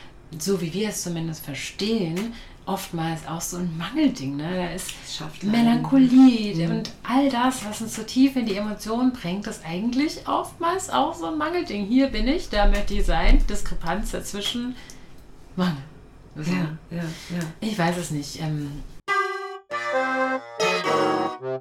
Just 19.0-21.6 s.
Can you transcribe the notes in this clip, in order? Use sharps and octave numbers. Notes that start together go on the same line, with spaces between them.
F#4 G4
A#2 D5
C4 C5
F3 F#3 A#3 A4 D#5
A2 D#3 F#3 A#3 D#4 F#4
C3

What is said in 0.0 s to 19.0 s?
so wie wir es zumindest verstehen, oftmals auch so ein Mangelding. Ne? Da ist Melancholie mhm. und all das, was uns so tief in die Emotionen bringt, ist eigentlich oftmals auch so ein Mangelding. Hier bin ich, da möchte ich sein. Diskrepanz dazwischen. Mangel. So. Ja, ja, ja. Ich weiß es nicht. Ähm,